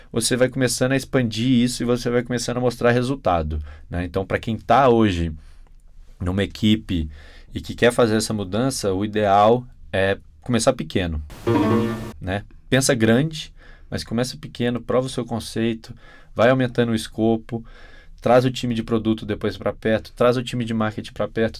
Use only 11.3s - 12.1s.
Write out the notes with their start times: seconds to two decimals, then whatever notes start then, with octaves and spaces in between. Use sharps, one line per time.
11.47 A#2
11.54 G#2
11.62 A3
11.70 A#2